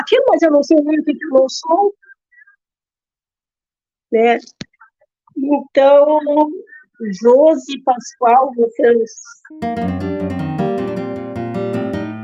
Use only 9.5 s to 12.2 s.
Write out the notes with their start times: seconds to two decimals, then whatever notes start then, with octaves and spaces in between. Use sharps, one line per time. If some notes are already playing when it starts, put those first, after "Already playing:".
Already playing: D#4
9.62 A#3
9.77 F#2 A#3
9.88 C4
10.00 G3 D4
10.20 F#2
10.30 C4
10.39 D#3
10.58 G3 A#3
10.78 A#2 C4
10.88 D4
10.96 G3 C4
11.16 A#2
11.36 A#2
11.54 G3
11.73 A2 C4
11.93 A2 D#4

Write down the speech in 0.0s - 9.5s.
aquilo, mas eu não sei nem o que eu não sou. Né? Então, Josi Pascoal, vocês